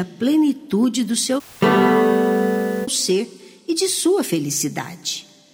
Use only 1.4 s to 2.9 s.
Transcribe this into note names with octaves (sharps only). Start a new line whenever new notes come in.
G3 A3 B3